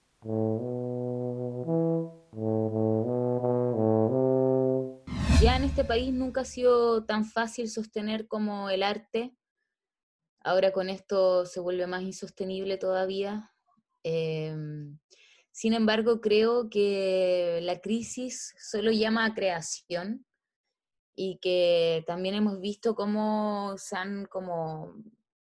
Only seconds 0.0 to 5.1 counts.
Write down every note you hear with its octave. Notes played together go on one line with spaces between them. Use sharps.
A2
B2
E3
A2
A2
B2
B2
A2
C3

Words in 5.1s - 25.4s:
Ya en este país nunca ha sido tan fácil sostener como el arte. Ahora con esto se vuelve más insostenible todavía. Em, sin embargo, creo que la crisis solo llama a creación y que también hemos visto cómo se han como